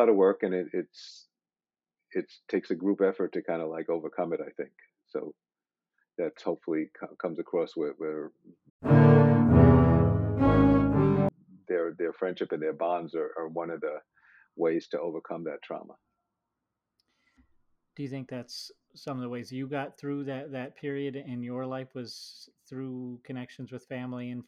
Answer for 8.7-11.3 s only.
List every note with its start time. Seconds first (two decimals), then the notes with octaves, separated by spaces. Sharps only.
8.84 A2 D3 A#3
9.45 E2 G2 C3 E3
9.92 G#2
10.40 G#1 C#4
10.91 D3 G3